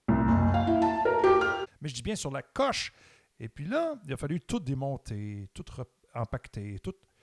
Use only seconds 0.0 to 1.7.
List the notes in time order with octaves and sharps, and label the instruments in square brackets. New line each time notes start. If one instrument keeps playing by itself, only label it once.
[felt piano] C2
F#1
F5
E4
A5
A#4
G4
F6